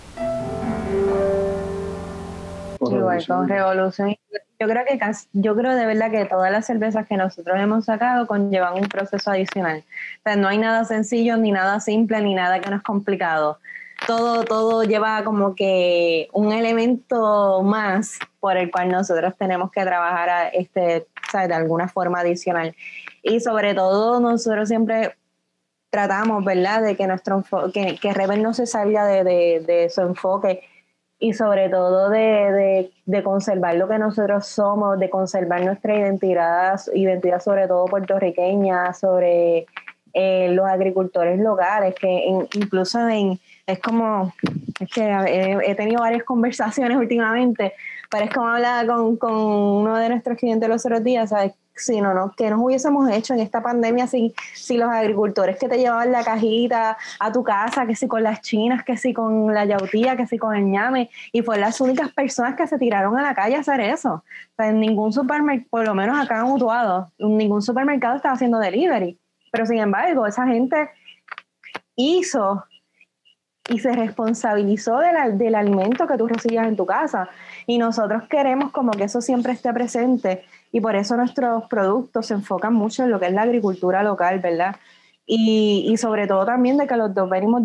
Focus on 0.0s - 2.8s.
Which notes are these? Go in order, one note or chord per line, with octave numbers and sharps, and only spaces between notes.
B2 E5
F1
D2
G3
F1 D5